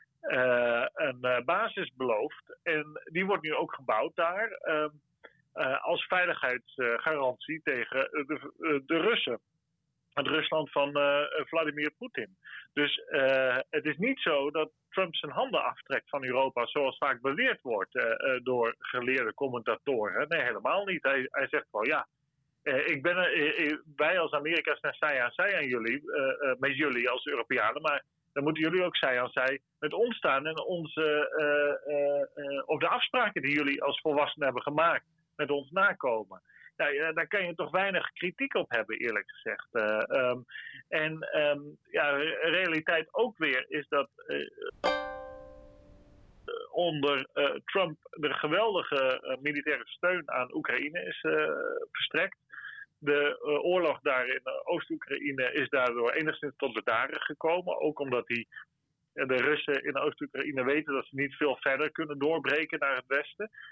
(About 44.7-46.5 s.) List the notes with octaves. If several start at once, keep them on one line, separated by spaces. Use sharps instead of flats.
D4 C5 G5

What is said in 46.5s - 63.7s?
onder uh, Trump de geweldige militaire steun aan Oekraïne is verstrekt. De oorlog daar in Oost-Oekraïne is daardoor enigszins tot bedaren gekomen. Ook omdat die, de Russen in Oost-Oekraïne weten dat ze niet veel verder kunnen doorbreken naar het westen